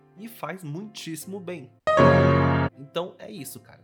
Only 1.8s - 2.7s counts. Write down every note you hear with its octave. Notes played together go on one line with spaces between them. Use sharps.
D#5
F#2 C#3 F3 A#3 C#4 C#5